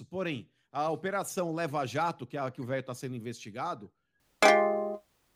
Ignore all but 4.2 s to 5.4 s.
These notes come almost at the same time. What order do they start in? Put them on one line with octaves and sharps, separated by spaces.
G#3 G4 F4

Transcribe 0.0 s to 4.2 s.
Porém, a operação Leva Jato, que é a que o velho está sendo investigado,